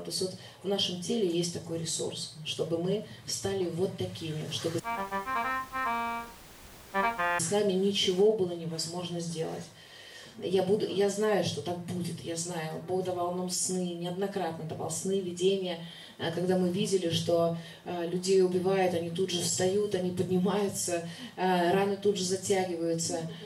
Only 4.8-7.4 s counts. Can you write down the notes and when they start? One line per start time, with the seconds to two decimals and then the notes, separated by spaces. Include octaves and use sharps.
4.85 A#3
4.97 G3
5.12 G3
5.26 C4
5.35 A#3
5.44 C4
5.74 C4
5.86 A#3
6.94 G3
7.03 A#3
7.18 F3